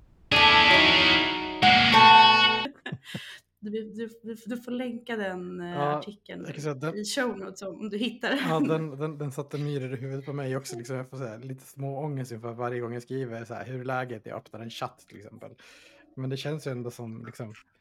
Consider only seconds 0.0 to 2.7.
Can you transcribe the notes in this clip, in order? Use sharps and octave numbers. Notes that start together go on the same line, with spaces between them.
A3 D4 E4 G#4
F#3 D#4
G#3 A#3 F#5
B2 A3 F#4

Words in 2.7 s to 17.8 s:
Du, du, du, du, får länka den eh, ja, artikeln den, i show notes om du hittar den. Ja, den, den, den satte myror i huvudet på mig också. Liksom, jag får säga, lite små ångest inför varje gång jag skriver så här, hur är läget? Jag öppnar en chatt till exempel. Men det känns ju ändå som, liksom,